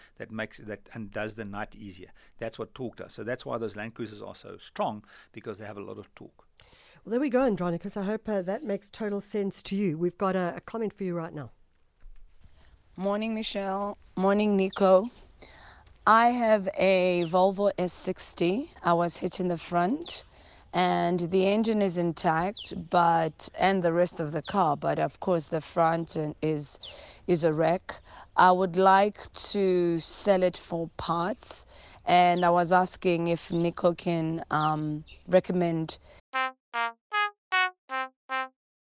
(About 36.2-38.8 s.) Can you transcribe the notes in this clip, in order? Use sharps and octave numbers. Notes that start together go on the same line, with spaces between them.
C4
A#3
G#4
F#4
C4
C4